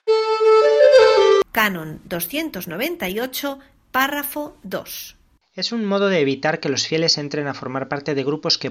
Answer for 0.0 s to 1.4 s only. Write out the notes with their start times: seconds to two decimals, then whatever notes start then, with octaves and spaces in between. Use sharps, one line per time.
0.07 A4
0.44 A4
0.63 D5
0.80 C5
0.91 C5
0.99 A4
1.17 G4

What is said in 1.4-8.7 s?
Canon 298, párrafo 2. Es un modo de evitar que los fieles entren a formar parte de grupos que